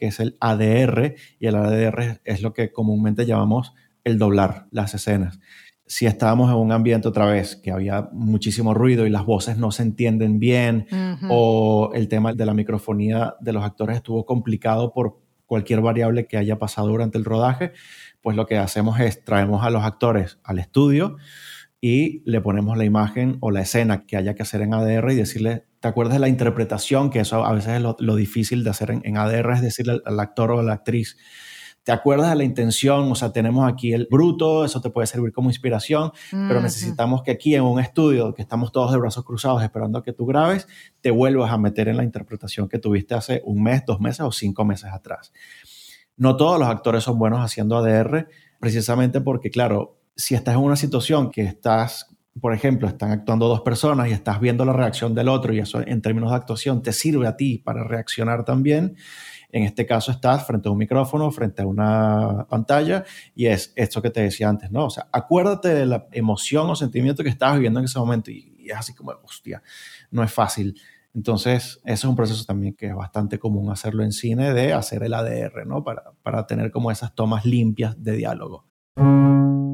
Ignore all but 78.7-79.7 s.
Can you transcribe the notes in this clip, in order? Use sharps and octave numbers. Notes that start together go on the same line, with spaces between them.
C#3